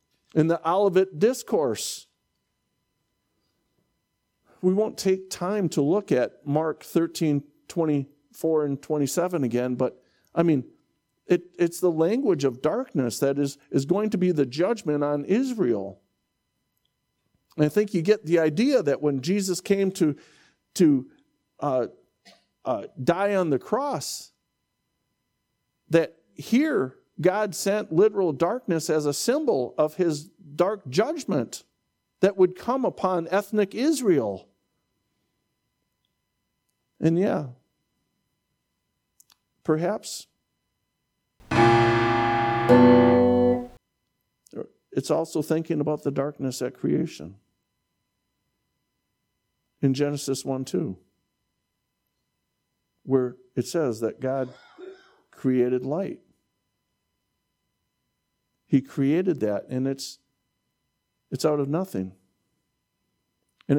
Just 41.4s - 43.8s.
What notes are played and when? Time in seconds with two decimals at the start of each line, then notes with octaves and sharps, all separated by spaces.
41.51 C2 A#2
42.69 G2 B3 F#4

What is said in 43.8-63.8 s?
it's also thinking about the darkness at creation. In Genesis 1 2, where it says that God created light. He created that, and it's, it's out of nothing. And